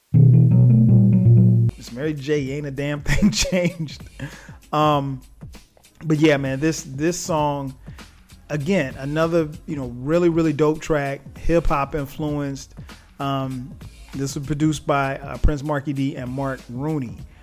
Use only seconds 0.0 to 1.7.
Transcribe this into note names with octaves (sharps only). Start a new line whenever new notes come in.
B2 D#3
E3
B2 F#3
A3
A#2 G3
F#3
A#2
F#3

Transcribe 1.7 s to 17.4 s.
It's Mary J. Ain't a damn thing changed. Um, but yeah, man, this this song again another you know really really dope track, hip hop influenced. Um, this was produced by uh, Prince Markie Dee and Mark Rooney.